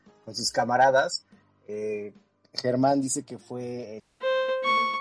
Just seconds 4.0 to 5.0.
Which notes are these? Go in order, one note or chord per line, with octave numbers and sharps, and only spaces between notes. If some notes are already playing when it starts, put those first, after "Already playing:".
C5
C#6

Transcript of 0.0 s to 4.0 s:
con sus camaradas, eh, Germán dice que fue